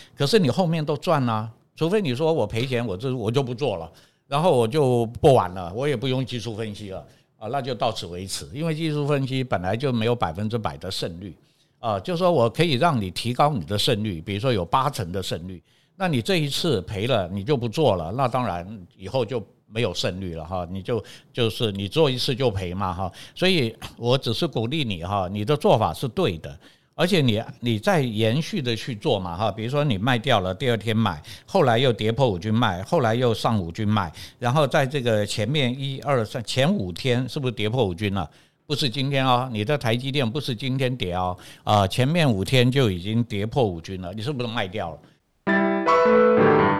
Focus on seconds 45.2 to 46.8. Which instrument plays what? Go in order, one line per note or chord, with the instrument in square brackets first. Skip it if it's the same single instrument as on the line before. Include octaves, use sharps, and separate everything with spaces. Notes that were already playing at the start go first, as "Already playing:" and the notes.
[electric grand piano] G3 E4 A6
B4 E5 B5 C#6 E6
A3 B4
A2 D3 D#3 F#3 G4
G2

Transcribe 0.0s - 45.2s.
可是你后面都赚了，除非你说我赔钱，我这我就不做了，然后我就不玩了，我也不用技术分析了啊，那就到此为止，因为技术分析本来就没有百分之百的胜率啊，就说我可以让你提高你的胜率，比如说有八成的胜率，那你这一次赔了你就不做了，那当然以后就。没有胜率了哈，你就就是你做一次就赔嘛哈，所以我只是鼓励你哈，你的做法是对的，而且你你再延续的去做嘛哈，比如说你卖掉了，第二天买，后来又跌破五均卖，后来又上五均卖，然后在这个前面一二三前五天是不是跌破五均了？不是今天哦，你的台积电不是今天跌哦，啊前面五天就已经跌破五均了，你是不是卖掉了？